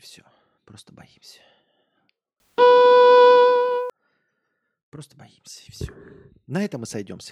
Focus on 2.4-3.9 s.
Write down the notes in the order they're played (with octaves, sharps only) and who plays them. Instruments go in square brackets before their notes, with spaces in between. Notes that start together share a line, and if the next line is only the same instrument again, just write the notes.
[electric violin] B4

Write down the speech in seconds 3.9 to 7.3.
Просто боимся и все. На этом мы сойдемся,